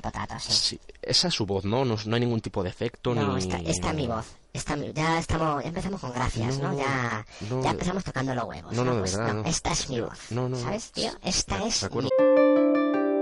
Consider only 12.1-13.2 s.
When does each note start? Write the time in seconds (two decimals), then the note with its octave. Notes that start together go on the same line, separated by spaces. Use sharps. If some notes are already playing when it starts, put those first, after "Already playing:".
Already playing: C5
12.18 D4
12.36 D5
12.56 E4
12.75 D5
12.94 G4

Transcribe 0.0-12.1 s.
Potato, sí. Sí, esa es su voz, ¿no? No, no hay ningún tipo de efecto No, ni... esta, esta es mi voz. Esta, mi- ya estamos, ya empezamos con gracias, ¿no? No, Ya, no. ya empezamos tocando los huevos. No, no, de Pues verdad, esta es mi voz. No, no. ¿Sabes, tío? Esta es acuerdo.